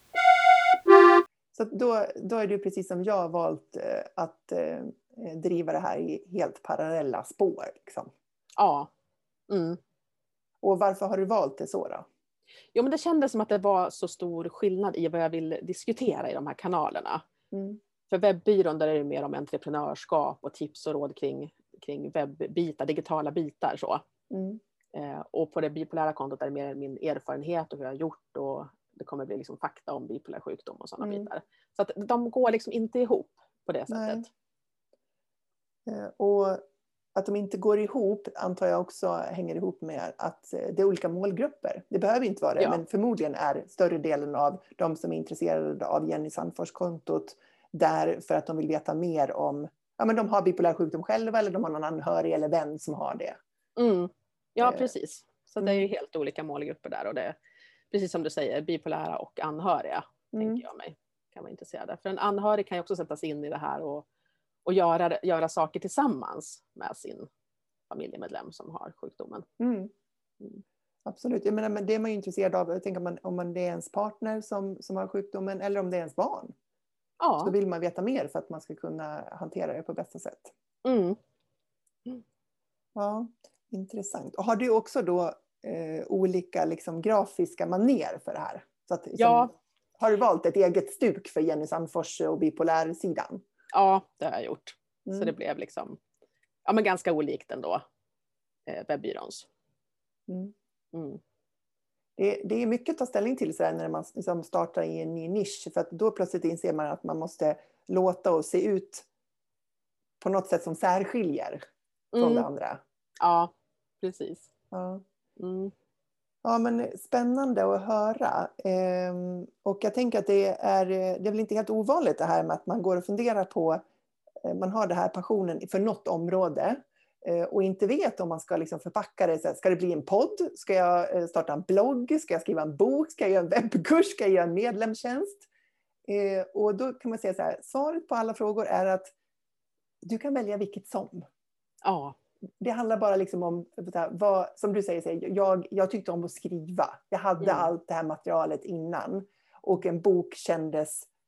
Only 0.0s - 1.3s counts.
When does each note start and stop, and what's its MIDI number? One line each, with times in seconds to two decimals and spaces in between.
0.15 0.73 77
0.15 0.73 78
0.88 1.18 65
0.88 1.18 67